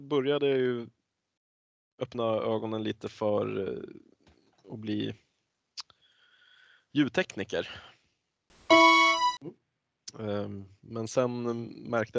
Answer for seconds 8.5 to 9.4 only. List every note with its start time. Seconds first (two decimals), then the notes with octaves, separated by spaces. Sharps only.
8.70 E4 B5 C#6